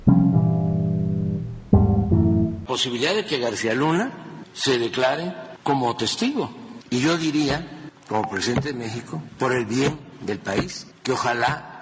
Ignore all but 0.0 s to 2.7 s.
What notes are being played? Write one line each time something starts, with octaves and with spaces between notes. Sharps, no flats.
C3 F3 G3 C#4
G2 A#2 E3
A#1 E2 G#2 G3
F#2 A2 E3